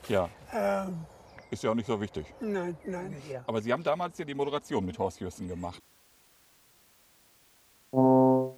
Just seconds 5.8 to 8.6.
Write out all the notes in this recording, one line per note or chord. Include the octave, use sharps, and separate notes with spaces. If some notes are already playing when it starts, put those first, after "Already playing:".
C3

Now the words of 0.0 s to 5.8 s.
Ja. Ähm. Ist ja auch nicht so wichtig. Nein, nein. Ja. Aber Sie haben damals ja die Moderation mit Horst Jürsten gemacht.